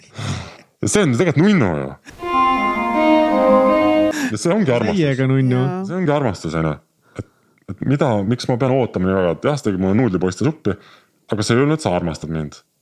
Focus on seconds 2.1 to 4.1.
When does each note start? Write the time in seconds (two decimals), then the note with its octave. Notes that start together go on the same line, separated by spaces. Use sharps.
2.21 F4
2.33 C4
2.45 C4
2.58 G#3
2.75 A#3
2.94 D#4
3.31 G#3 C4
3.49 G#3
3.67 D#4
3.80 G#2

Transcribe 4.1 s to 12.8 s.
ja see ongi armastus. täiega nunnu. see ongi armastus on ju, et, et mida, miks ma pean ootama nii väga, et jah, sa tegid mulle nuudlipoiste suppi. Aga see ei et sa armastad mind.